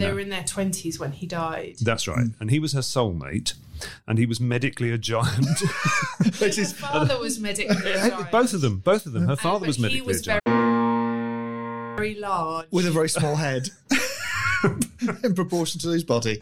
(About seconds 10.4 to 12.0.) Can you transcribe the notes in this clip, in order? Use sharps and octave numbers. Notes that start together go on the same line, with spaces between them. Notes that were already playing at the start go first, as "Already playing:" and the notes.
A#2 A#3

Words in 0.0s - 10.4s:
They No. were in their 20s when he died. That's right. And he was her soulmate, and he was medically a giant. His father was medically a giant. both of them, both of them. Her Uh, father but was medically He was a giant.